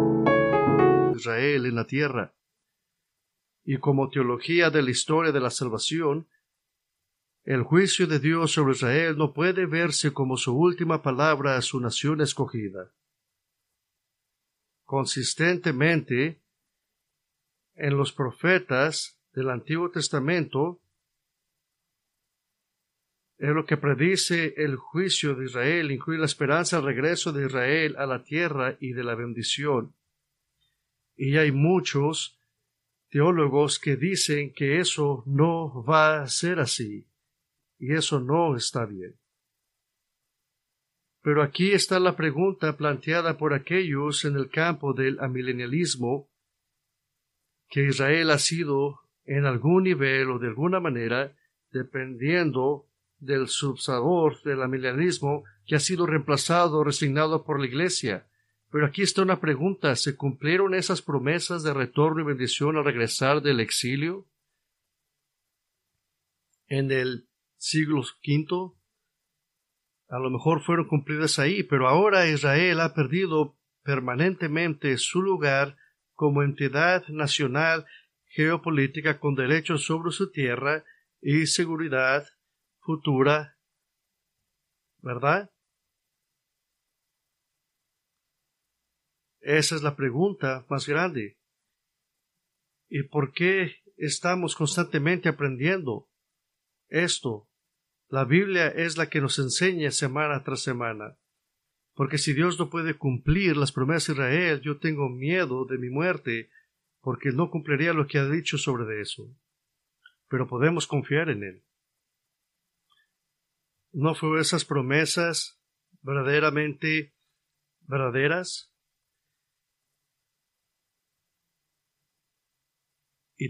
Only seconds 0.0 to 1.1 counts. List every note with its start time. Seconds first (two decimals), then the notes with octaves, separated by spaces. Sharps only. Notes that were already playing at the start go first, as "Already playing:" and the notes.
Already playing: D2 C#3 E3 A3 A4
0.26 D2 C#5
0.53 G#4
0.66 C#3 E3 A3
0.79 F#4